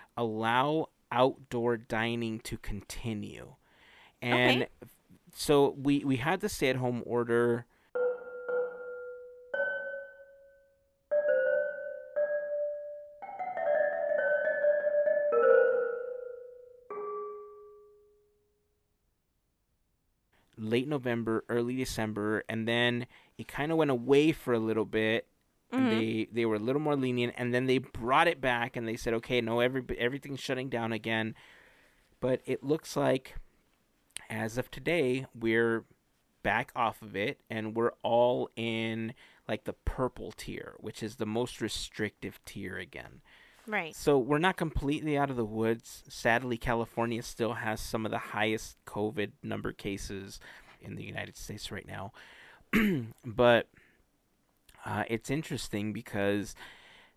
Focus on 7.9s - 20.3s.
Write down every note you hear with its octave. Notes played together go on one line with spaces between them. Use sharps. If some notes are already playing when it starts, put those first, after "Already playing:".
B4
B4
C#5
D5
C5
C#5
D5
G5
F#5
E5
D5
D#5
E5
D#5
C#5
D5
D#5
D5
D5
D#5
A#4
C5
B4
B4
G#4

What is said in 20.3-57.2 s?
late November, early December, and then it kind of went away for a little bit. And mm-hmm. they they were a little more lenient, and then they brought it back, and they said, okay, no, every everything's shutting down again. But it looks like, as of today, we're back off of it, and we're all in like the purple tier, which is the most restrictive tier again. Right. So we're not completely out of the woods. Sadly, California still has some of the highest COVID number cases in the United States right now. but uh, it's interesting because